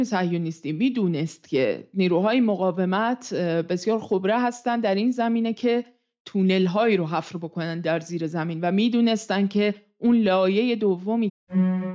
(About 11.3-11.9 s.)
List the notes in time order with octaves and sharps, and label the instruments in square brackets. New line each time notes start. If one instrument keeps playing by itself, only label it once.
[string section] F#3